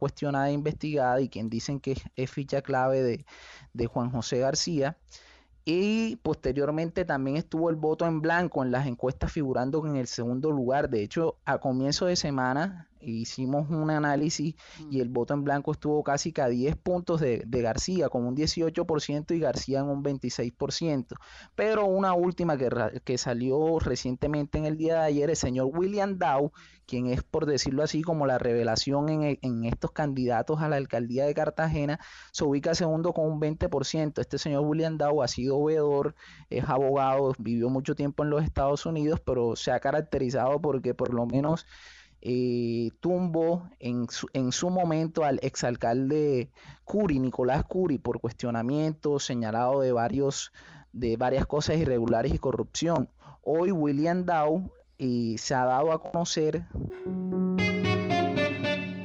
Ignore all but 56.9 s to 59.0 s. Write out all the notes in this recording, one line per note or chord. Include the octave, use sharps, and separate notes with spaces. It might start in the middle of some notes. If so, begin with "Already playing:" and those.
Already playing: F#4
F#3
F#3
G#2 G#4
G#2 F#4
C#4 F4
C#3 D4
F#3 D4